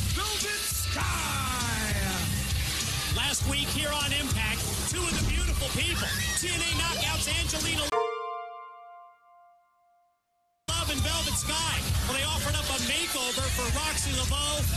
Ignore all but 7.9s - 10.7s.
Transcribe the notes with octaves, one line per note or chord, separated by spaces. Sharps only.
A4 A#4 F5 A#5 C6 D6